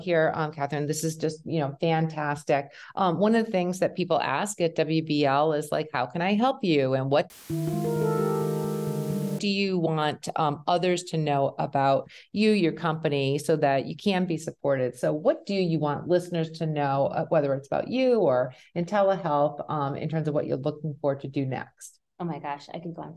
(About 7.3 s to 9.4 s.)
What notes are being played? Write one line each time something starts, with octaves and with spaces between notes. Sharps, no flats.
D#3 E4
F4
G#3
A#4
D#3
A4
G#3 G4
D#3
G#3
D3
G3